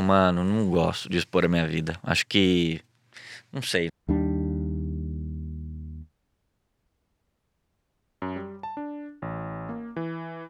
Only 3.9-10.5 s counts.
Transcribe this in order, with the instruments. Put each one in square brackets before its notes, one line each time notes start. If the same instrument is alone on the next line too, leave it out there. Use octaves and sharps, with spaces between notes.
[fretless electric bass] D#2 G3 D4
[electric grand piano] F#2
G3
A5
D4
A1
A#3
E3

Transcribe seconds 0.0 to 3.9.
mano, não gosto de expor a minha vida. Acho que. Não sei,